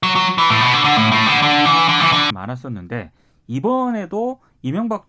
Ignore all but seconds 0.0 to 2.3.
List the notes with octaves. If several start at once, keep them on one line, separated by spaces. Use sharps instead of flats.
F#3
F#3
E3
A2
B2
D3
D3
A2
A2
D3
D3
E3
D3
E3
D3